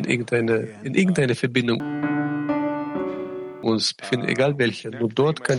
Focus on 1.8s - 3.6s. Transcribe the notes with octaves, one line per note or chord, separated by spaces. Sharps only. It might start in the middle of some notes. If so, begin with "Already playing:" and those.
Already playing: D3
D3
D4
F#3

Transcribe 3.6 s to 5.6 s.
uns befinden, egal welche, nur dort kann